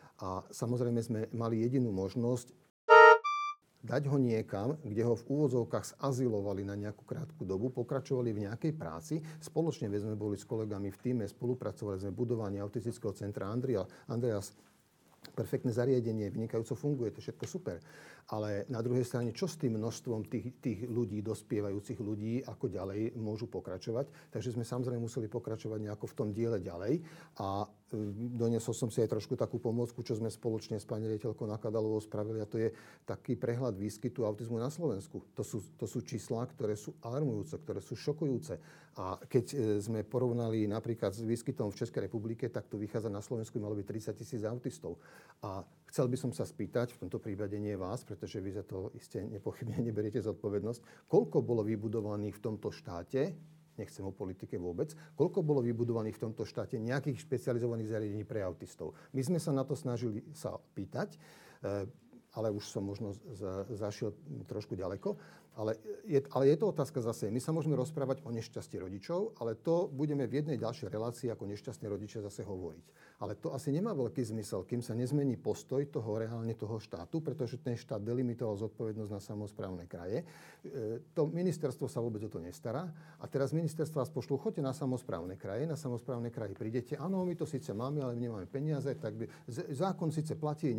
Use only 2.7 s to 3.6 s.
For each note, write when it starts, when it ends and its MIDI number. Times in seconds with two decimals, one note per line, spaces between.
2.90 3.12 69
2.90 3.12 70
2.90 3.12 75
2.90 3.12 82
3.25 3.50 86